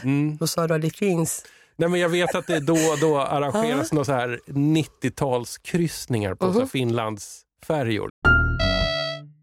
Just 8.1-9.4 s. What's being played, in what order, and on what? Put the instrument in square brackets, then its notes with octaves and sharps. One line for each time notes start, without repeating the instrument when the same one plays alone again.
[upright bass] D#1 [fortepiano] F6
[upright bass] F#1 F#2 [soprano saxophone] E5
[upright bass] D3